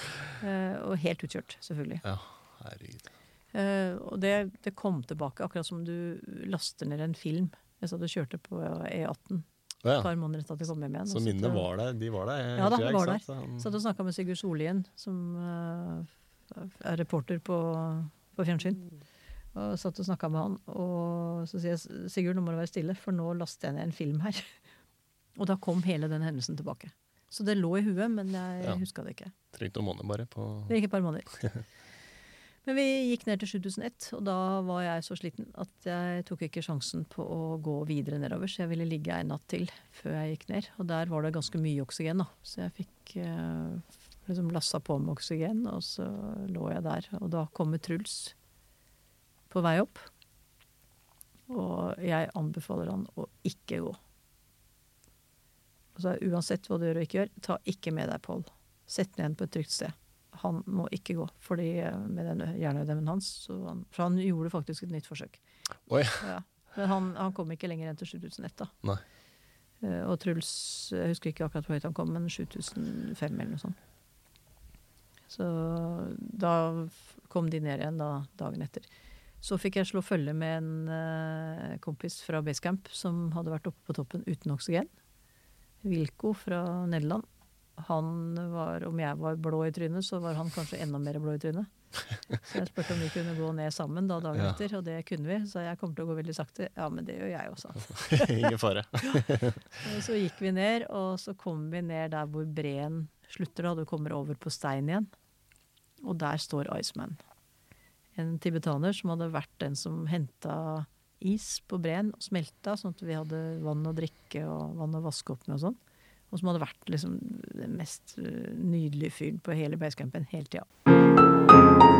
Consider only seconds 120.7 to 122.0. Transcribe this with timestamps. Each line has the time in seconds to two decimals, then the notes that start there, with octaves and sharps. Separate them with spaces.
120.86 C#3 F3 A#3
121.17 E6
121.49 F2 C#3 F3 G#3 C4 D#6
121.80 A#5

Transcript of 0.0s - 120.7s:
Eh, og helt utkjørt, selvfølgelig. ja. ja. Herregud. Eh, og det, det kom tilbake, akkurat som du laster ned en film. Jeg sa du kjørte på E18 ja. et par måneder etter at jeg kom hjem igjen. Så minnet minnene var der? De var der? Ja da, de var der. Så hadde Satt og snakka med Sigurd Sollien, som eh, er reporter på, på fjernsyn. Og satt og snakka med han, og så sier jeg Sigurd, nå må du være stille, for nå laster jeg ned en film her. Og da kom hele den hendelsen tilbake. Så det lå i huet, men jeg Ja. huska det ikke. Trengte noen måneder bare på Det gikk et par måneder. Men vi gikk ned til 7001, og da var jeg så sliten at jeg tok ikke sjansen på å gå videre nedover, så jeg ville ligge en natt til før jeg gikk ned. Og der var det ganske mye oksygen, da. Så jeg fikk eh, liksom lassa på med oksygen, og så lå jeg der. Og da kommer Truls på vei opp. Og jeg anbefaler han å ikke gå. Altså uansett hva du gjør og ikke gjør, ta ikke med deg Pål. Sett ned på et trygt sted. Han må ikke gå, fordi eh, med den hjerneødemen hans så han, For han gjorde faktisk et nytt forsøk. Oi! Ja. Men han, han kom ikke lenger enn til 7001, da. Nei. Eh, Og Truls, jeg husker ikke akkurat hvor høyt han kom, men 7005 eller noe sånt. Så da kom de ned igjen da, dagen etter. Så fikk jeg slå følge med en eh, kompis fra Basecamp som hadde vært oppe på toppen uten oksygen. Wilco fra Nederland. Han var, om jeg var blå i trynet, så var han kanskje enda mer blå i trynet. Så jeg spurte om vi kunne gå ned sammen da dagen Ja. etter, og det kunne vi. Så jeg kommer til å gå veldig sakte. Ja, men det gjør jeg også. Ingen fare. Og så gikk vi ned, og så kom vi ned der hvor breen slutter, da. Du kommer over på stein igjen. Og der står Iceman. En tibetaner som hadde vært den som henta is på breen og smelta, sånn at vi hadde vann å drikke og vann å vaske opp med og sånn. Og som hadde vært liksom den mest eh, nydelige fyren på hele basecampen hele tida.